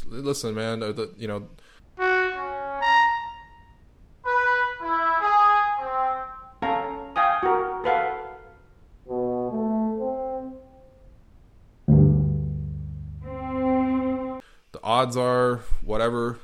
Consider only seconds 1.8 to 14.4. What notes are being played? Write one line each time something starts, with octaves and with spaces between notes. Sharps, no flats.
F#4
C#4
A#5
B4
E4
G#4
C4
C#4 A4 F5 A#5
F5 G5 G#5 D#6
F#4 A#4
A4 B4 F5 F#5
B2
A3
C4
D2 G2
C4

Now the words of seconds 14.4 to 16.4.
the odds are whatever.